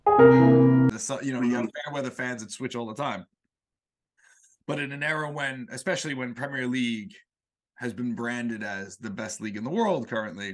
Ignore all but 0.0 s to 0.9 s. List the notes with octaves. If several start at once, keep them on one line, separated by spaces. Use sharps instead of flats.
G#4
C3 A#4
E3 A#3 E4
C3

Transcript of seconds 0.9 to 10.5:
The, you know, you have mm-hmm. fair weather fans that switch all the time. But in an era when, especially when Premier League has been branded as the best league in the world currently.